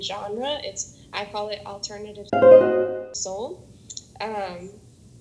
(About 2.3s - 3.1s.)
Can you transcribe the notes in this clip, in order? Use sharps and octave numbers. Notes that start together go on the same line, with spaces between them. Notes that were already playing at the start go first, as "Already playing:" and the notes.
F5
C5
D#5
F#4